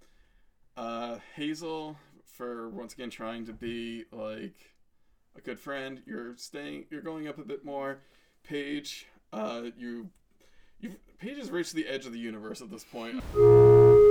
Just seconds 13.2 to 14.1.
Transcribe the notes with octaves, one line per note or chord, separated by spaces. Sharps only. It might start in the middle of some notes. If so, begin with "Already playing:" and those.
A#2 G#4